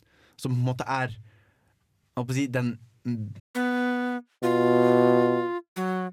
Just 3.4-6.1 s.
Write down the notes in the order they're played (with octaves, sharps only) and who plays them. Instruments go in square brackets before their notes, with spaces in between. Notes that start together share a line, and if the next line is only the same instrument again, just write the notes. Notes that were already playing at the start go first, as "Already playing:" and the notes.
[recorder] B3
[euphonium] B2 [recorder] F4
[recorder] F#3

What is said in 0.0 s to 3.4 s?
som på en måte er si, den